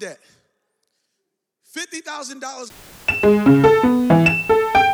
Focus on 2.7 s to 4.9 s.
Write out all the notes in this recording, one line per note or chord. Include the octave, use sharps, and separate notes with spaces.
E7
G#3
C#3
A4
B3
E3
E7
A4
G5